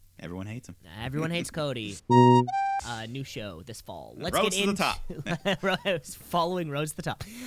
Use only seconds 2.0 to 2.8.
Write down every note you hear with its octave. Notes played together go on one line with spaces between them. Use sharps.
B2 A#5
F#5
G5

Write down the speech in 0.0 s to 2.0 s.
everyone hates him. Everyone hates Cody.